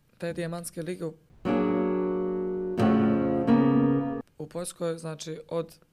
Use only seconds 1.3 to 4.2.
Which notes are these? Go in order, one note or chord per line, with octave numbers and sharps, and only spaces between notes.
F#3 A#3 D4 G#4
F2 A#2 C#3 F3 A3 F#5
C#3 A#3 B3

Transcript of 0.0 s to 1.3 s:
te dijamantske lige u,